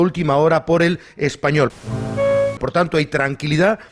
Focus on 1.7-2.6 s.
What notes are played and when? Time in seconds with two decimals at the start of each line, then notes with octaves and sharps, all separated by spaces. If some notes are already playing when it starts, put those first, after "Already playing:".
1.84 A1 C3
2.17 C#5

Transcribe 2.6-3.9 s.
Por tanto hay tranquilidad.